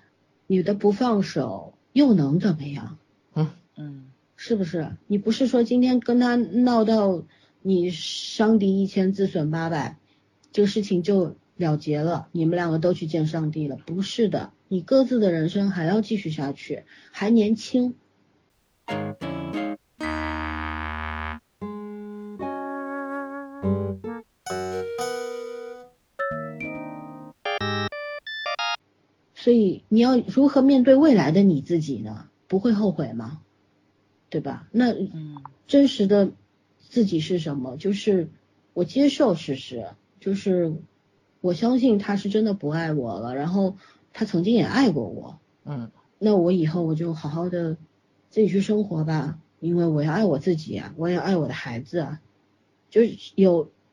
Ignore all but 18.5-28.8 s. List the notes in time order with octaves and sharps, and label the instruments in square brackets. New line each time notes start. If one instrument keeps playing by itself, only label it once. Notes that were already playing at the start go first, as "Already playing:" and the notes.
[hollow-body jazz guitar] G#2 D#3 G#3 C#5 F5 A#5
F2 D3 C#4 E4
G#3 D#4 F4 C#5 F5
[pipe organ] D#2 [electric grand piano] D#4 B6
[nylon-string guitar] G#3
[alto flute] C#4 [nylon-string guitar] F#4 D#5 G#5
[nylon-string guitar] G2 G3 G#3
[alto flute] A#3 [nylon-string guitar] A4
[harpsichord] F#2 F#5
[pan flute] A#4
[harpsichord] B3 F#5
[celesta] C#5 E6 A6
[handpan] D#3 A#3 E5
[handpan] C4 D#4 D#5 [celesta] D7
[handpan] D4
[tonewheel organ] G#4 D5 F5 G5
G#2 G#3 G4 E6 A#6
D5
A6
D5 D#5 F5 D6
F5 G#5 A#5 D#6 F6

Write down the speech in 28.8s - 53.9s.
所以你要如何面对未来的你自己呢？不会后悔吗？对吧？那真实的自己是什么？就是我接受事实，就是我相信他是真的不爱我了，然后他曾经也爱过我。嗯，那我以后我就好好的自己去生活吧，因为我要爱我自己啊，我也要爱我的孩子啊。就是有